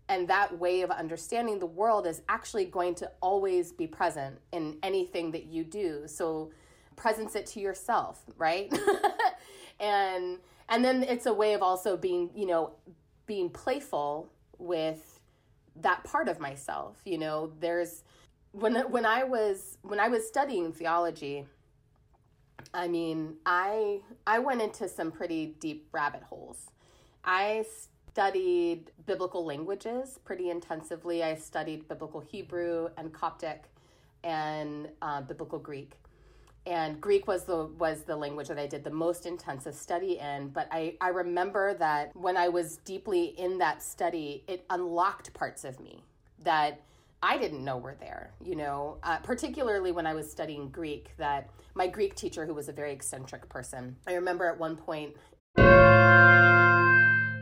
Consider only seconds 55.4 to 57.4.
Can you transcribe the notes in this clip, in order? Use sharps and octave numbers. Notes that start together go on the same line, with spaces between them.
A2 D#3 F4 C5 C#5